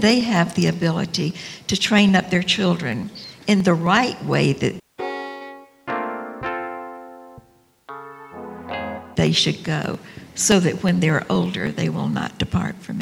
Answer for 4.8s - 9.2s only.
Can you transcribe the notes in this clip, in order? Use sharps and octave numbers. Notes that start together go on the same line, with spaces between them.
C#4 F#4 G#4 A#4
A3 A#3 C4 D4 F4
C4 F4 A4
C#3 A4
F2 G#3 B3
D#2 G#2 G#4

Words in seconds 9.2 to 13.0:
they should go so that when they're older, they will not depart from